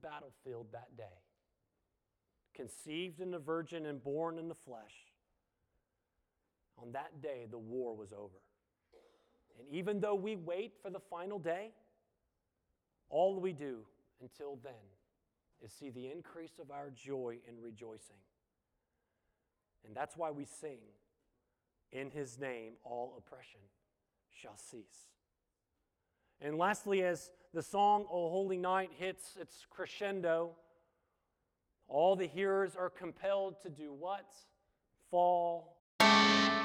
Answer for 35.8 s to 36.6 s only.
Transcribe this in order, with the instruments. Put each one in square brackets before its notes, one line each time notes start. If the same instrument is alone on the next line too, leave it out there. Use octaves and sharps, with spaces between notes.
[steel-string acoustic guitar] G#3 [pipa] A3 [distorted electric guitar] C#4 G5 [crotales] D6 C#7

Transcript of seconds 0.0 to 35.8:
battlefield that day, conceived in the virgin and born in the flesh, on that day the war was over. And even though we wait for the final day, all we do until then is see the increase of our joy and rejoicing. And that's why we sing in his name, all oppression shall cease. And lastly, as the song, O Holy Night, hits its crescendo, all the hearers are compelled to do what? Fall